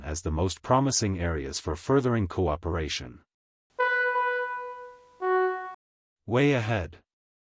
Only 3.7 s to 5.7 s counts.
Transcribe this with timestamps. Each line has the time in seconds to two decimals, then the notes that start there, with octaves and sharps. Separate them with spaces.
3.79 B4
4.14 B4
5.21 F#4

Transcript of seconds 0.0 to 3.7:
as the most promising areas for furthering cooperation.